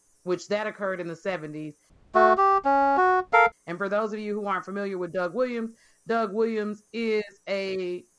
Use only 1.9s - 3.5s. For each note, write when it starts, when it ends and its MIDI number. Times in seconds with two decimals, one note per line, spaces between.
2.15 2.33 57
2.15 2.33 66
2.38 2.58 67
2.65 2.97 61
2.97 3.20 66
3.33 3.46 69
3.33 3.46 70
3.33 3.46 77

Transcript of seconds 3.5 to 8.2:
And for those of you who aren't familiar with Doug Williams, Doug Williams is a